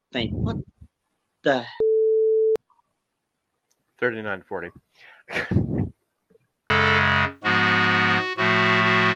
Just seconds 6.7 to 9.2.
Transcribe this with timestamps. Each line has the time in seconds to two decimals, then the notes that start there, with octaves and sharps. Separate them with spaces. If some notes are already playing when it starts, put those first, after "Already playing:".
Already playing: F#2 C#3 G#3 A4
7.43 G#2 F3 G#3 B3 F#4
8.37 A2 F3 A3 F#4
8.84 F#4